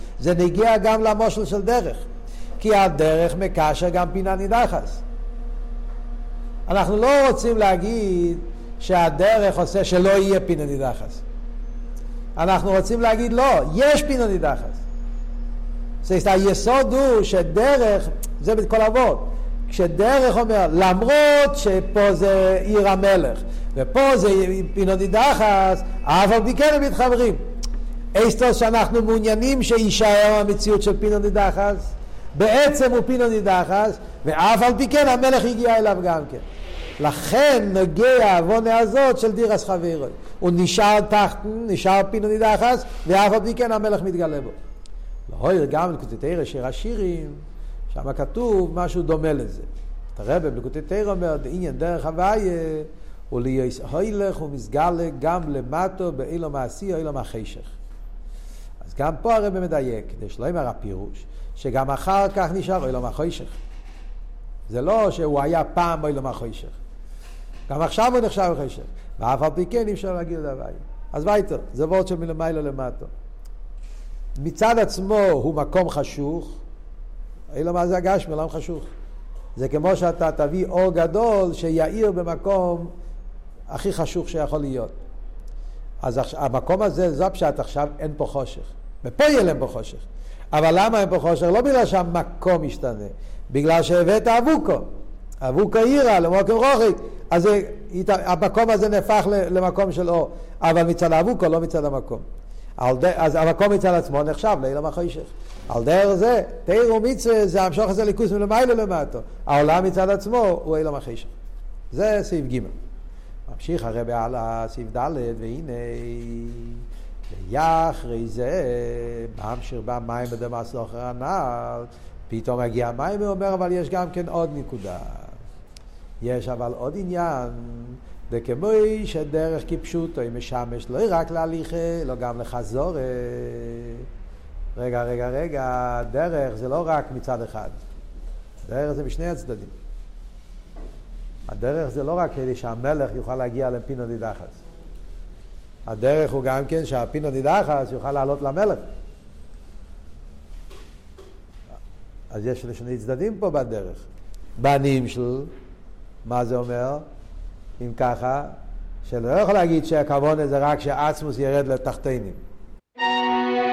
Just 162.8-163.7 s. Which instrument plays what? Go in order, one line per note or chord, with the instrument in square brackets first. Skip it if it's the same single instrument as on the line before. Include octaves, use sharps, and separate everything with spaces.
[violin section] B3 F#4 A#5